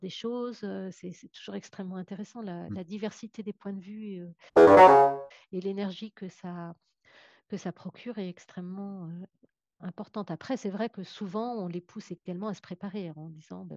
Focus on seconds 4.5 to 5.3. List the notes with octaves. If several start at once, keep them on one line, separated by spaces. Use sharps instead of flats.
E2
G2
F#3
C#3